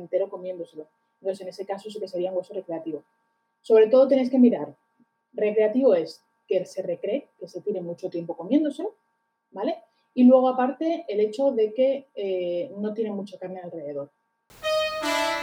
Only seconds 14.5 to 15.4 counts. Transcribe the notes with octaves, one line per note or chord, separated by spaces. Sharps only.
D#5
D4 E4